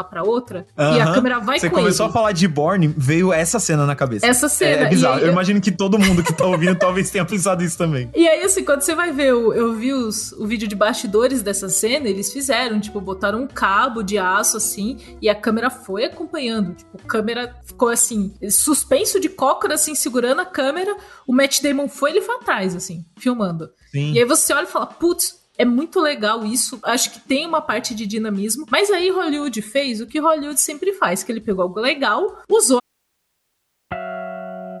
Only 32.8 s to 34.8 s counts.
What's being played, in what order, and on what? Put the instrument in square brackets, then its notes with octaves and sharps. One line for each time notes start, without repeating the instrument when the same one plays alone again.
[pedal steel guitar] F#3 F#4 E5 F5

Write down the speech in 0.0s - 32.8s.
para outra uh -huh. e a câmera vai Você com começou ele. a falar de Borne, veio essa cena na cabeça. Essa cena. É, é bizarro. Aí, eu imagino que todo mundo que tá ouvindo talvez tenha pensado isso também. E aí, assim, quando você vai ver, eu, eu vi os, o vídeo de bastidores dessa cena, eles fizeram, tipo, botaram um cabo de aço assim e a câmera foi acompanhando. Tipo, a câmera ficou assim, suspenso de cócora, assim, segurando a câmera. O Matt Damon foi, ele foi atrás, assim, filmando. Sim. E aí você olha e fala, putz, é muito legal isso. Acho que tem uma parte de dinamismo. Mas aí Hollywood fez o que Hollywood sempre faz: que ele pegou algo legal, usou